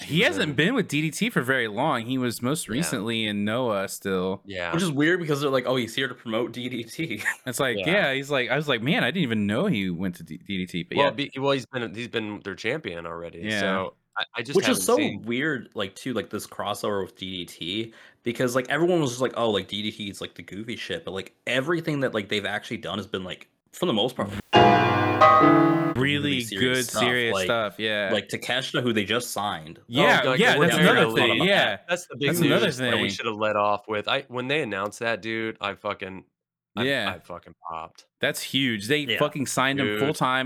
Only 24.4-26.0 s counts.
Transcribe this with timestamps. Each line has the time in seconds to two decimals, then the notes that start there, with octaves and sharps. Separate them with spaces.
24.53 B1 G#2 B3 F4 G#5 F7
25.21 D#5 G5 C#6 D#6 B6
25.41 D3 E3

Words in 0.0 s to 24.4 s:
he hasn't in. been with DDT for very long. He was most Yeah. recently in Noah. Still, Yeah. Which is weird because they're like, oh, he's here to promote DDT. it's like, Yeah. yeah. he's like, I was like, man, I didn't even know he went to D- DDT. But well, yeah, be, well, he's been he's been their champion already. Yeah. So I, I just which is so seen- weird like too like this crossover with ddt because like everyone was just like oh like ddt is like the goofy shit but like everything that like they've actually done has been like for the most part like,